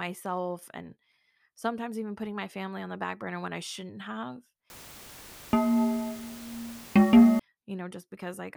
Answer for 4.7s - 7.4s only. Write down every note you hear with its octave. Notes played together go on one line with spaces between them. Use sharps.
A#3
G#3
A#3